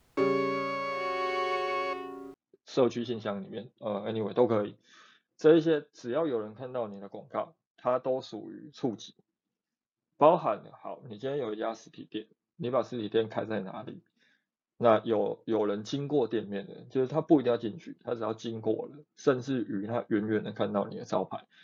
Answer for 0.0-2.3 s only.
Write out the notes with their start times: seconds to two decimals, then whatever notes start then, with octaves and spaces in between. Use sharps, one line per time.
0.17 C#3 G3 C#5
0.97 F#4